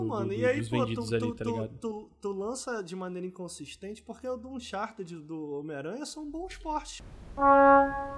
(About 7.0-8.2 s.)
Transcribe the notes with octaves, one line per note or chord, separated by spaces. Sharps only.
C#4